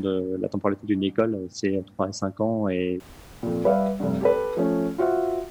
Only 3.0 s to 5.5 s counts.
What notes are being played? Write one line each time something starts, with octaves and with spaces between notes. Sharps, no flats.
F2 A#2
G3 B4 D5 E5 F5
F1 G2
G4 A4 B4
F3 A3 C#4
F4 F#4 C5 E5 F#5